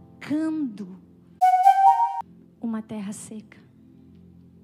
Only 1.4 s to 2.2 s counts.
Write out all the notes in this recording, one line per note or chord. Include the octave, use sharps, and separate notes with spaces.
F#5
G5
A#5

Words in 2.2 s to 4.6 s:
uma terra seca.